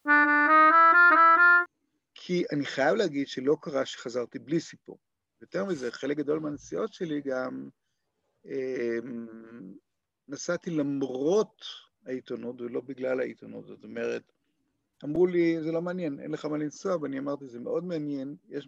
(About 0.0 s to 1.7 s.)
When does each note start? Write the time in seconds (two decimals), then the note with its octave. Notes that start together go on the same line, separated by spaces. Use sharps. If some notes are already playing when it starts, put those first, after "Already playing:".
0.08 D4
0.26 D4
0.48 D#4
0.71 E4
0.93 F4
1.11 D#4
1.15 E4
1.37 F4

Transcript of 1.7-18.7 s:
כי אני חייב להגיד שלא קרה שחזרתי בלי סיפור. יותר מזה, חלק גדול מהנסיעות שלי גם אה, נסעתי למרות העיתונות ולא בגלל העיתונות. זאת אומרת, אמרו לי, זה לא מעניין, אין לך מה לנסוע, ואני אמרתי, זה מאוד מעניין, יש